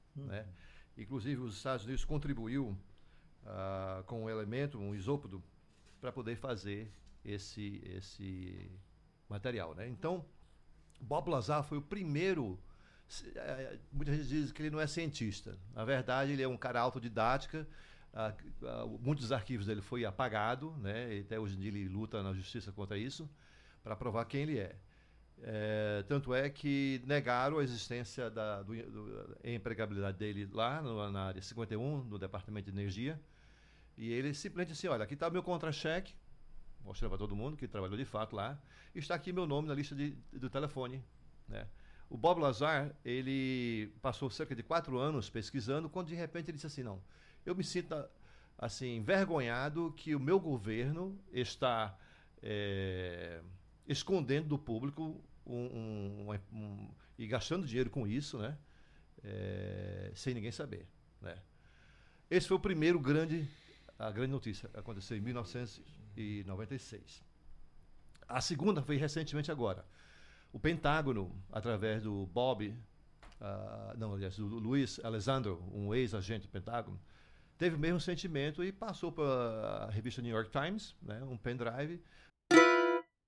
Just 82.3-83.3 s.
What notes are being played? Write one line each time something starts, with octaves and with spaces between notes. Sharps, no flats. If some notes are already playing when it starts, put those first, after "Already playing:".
E4 F4 B4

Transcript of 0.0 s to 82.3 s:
Né? Inclusive, os Estados Unidos contribuiu ah, com um elemento, um isópodo, para poder fazer esse, esse material. Né? Então, Bob Lazar foi o primeiro. eh, Muita gente diz que ele não é cientista. Na verdade, ele é um cara autodidática. ah, ah, muitos arquivos dele foi apagado, né? Até hoje em dia ele luta na justiça contra isso, para provar quem ele é. Eh, tanto é que negaram a existência da do, do, empregabilidade dele lá no, na área 51, no Departamento de Energia. E ele simplesmente disse: Olha, aqui está o meu contra-cheque, mostrando para todo mundo que trabalhou de fato lá. Está aqui meu nome na lista de, do telefone. Né? O Bob Lazar, ele passou cerca de quatro anos pesquisando, quando de repente ele disse assim, não, eu me sinto assim, envergonhado que o meu governo está eh, escondendo do público um, um- um- e gastando dinheiro com isso, né? Eh, sem ninguém saber, né? Esse foi o primeiro grande, a grande notícia, aconteceu em 1996. A segunda foi recentemente agora. O Pentágono, através do Bob, ah, não, aliás, do Luiz Alessandro, um ex-agente do Pentágono, teve o mesmo sentimento e passou para a revista New York Times, né, um pendrive,